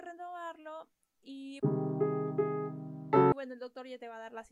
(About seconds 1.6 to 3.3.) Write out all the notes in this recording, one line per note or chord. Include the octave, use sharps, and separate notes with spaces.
C3 D#3 G3 G#4
G#4
G#4
C#3 F#3 A4